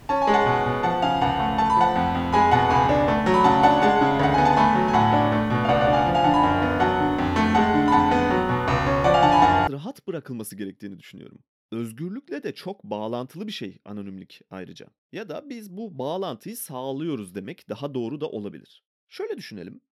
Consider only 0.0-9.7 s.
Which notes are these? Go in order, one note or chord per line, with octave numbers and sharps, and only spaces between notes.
C#4 A5
G#5
G#3
F#5 A5
B2
B2
F3 F#5 A5
C#3 F5 G#5
C#2 F#5 A5
A3
A3 A5
B5
F3 F#5 A5
F2
F2
G#3 G#5 B5
B2 F#5 A5
C#2 G#5 B5
D4
A3
F#3
B5
C#3 F#5 A5
D4 F#5 A5
G#3 F#5 A5
C#3
D2 F#5
B3 G#5
A5
A3 G#5 B5
F#3
G#5
A2 F#5 A5
D4
A3
B2
F5
C#2 D5 F#5
D5 F#5
D4
F5 G#5
F3
F5 G#5
D3 F#5 A5
G#5 B5
F#2
B3
F#3 F#5 A5
D3
F2
A3
G#3 F#5 A5
D3
B5
F2 F#5 A5
B3
F#3
B2
C#2
C#4
F3 D5 F#5
F5 G#5
D3 F#5 A5
G#5 B5
F#2 F#5 A5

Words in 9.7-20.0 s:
rahat bırakılması gerektiğini düşünüyorum. Özgürlükle de çok bağlantılı bir şey anonimlik ayrıca. Ya da biz bu bağlantıyı sağlıyoruz demek daha doğru da olabilir. Şöyle düşünelim.